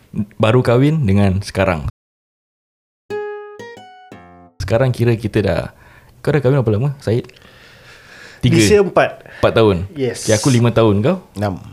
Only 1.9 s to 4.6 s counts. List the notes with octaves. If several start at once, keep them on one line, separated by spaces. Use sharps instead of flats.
G#4
A#4
F#5
F2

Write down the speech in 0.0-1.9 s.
Baru kahwin Dengan sekarang.